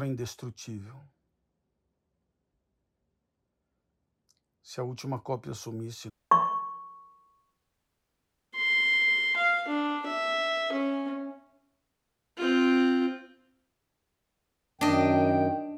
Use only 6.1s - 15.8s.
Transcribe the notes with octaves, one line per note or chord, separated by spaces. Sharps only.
C#6
C6
F5
D4
E5
C#4
C4 F4
F#2 D#3 D4 D#5 G5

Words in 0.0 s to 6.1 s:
é indestrutível. Se a última cópia sumisse,